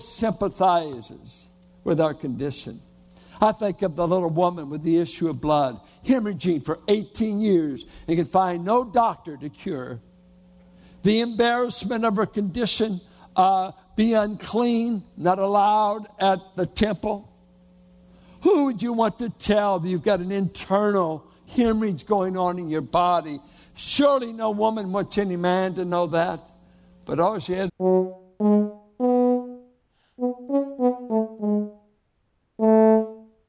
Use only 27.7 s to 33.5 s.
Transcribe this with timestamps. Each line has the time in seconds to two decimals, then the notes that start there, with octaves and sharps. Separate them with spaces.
27.80 F#3
28.40 G#3
29.00 B3
30.20 B3
30.50 C#4
30.80 B3
31.10 A3
31.40 G#3
32.60 A3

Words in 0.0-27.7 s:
sympathizes with our condition. I think of the little woman with the issue of blood, hemorrhaging for 18 years and could find no doctor to cure. The embarrassment of her condition, uh, be unclean, not allowed at the temple. Who would you want to tell that you've got an internal hemorrhage going on in your body? Surely no woman wants any man to know that. But all she had